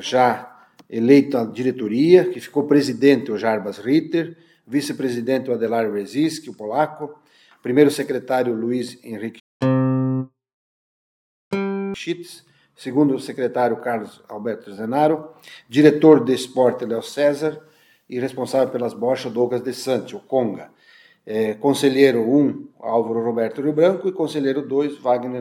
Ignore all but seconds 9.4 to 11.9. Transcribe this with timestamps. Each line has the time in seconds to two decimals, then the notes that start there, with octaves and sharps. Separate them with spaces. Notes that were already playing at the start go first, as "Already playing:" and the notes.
9.62 C3
11.53 G3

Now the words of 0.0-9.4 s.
já eleito a diretoria, que ficou presidente o Jarbas Ritter, vice-presidente o Adelar Reziski, o polaco, primeiro secretário Luiz Henrique